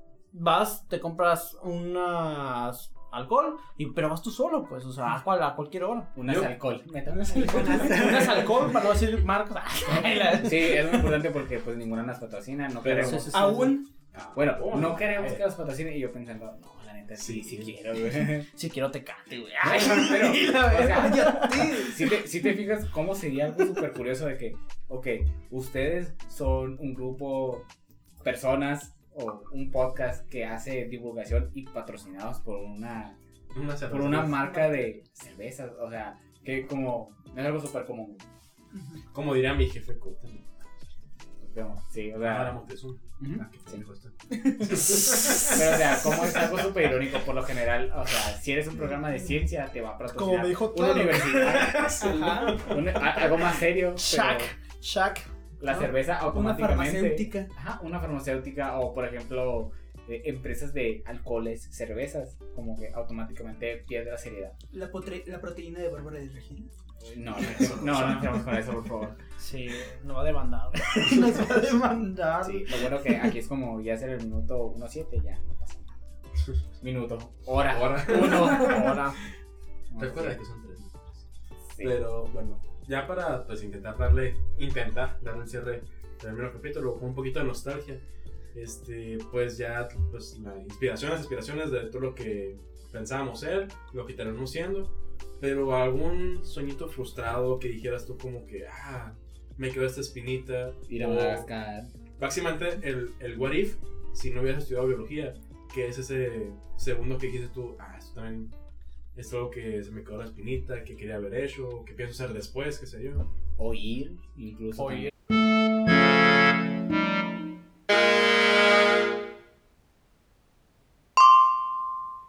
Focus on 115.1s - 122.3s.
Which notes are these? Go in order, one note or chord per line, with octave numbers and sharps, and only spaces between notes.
A3 A4
C#3 F3 C#4 A4 G#6
G3 D#4
A#2 G#3
C6 D6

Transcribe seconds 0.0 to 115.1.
vas, te compras unas alcohol y pero vas tú solo, pues, o sea, a, cual- a cualquier hora. Unas Yo- alcohol. Unas alcohol. Unas alcohol para no decir marcas. Sí, es muy importante porque pues ninguna nos patrocina, no Pero- queremos. Aún Bueno, Oh, no queremos eh. que nos patrocine y yo pensando, no, la neta sí, Sí. sí quiero, güey. Si quiero te cante, güey. Pero, o sea, si te, si te fijas cómo sería algo súper curioso de que, ok, ustedes son un grupo, personas o un podcast que hace divulgación y patrocinados por una, Una por una marca de cervezas, o sea, que como, es algo súper común. Como diría mi jefe Cota. Como, Sí, o Ahora Montezuma. Ah, Sí. está. pero o sea, como es algo súper irónico por lo general, o sea, si eres un programa de ciencia, te va a patrocinar Como me dijo una universidad, Ajá. un- a- algo más serio, pero Shaq, Shaq. La ¿no? cerveza Una automáticamente farmacéutica. Ajá, una farmacéutica o por ejemplo eh, empresas de alcoholes, cervezas, como que automáticamente pierde la seriedad. La, la proteína de Bárbara de Regil. No, no, no, no entramos con eso, por favor. Sí, nos va a demandar. nos va a demandar. Sí, lo bueno que aquí es como ya hacer el minuto 1.7, ya no pasa nada. Minuto, hora, Hora. uno, hora. Recuerda que son tres minutos. Sí. Pero bueno, ya para pues intentar darle, intentar darle el cierre del primer capítulo con un poquito de nostalgia. Este, pues ya, pues la inspiración, las inspiraciones de todo lo que pensábamos ser, lo que terminamos siendo. Pero algún sueñito frustrado que dijeras tú como que, ah, me quedó esta espinita. Ir a Madagascar. Básicamente el, el what if, si no hubieras estudiado biología, que es ese segundo que dijiste tú, ah, esto también es algo que se me quedó la espinita, que quería haber hecho, que pienso hacer después, qué sé yo. O ir, incluso O ir.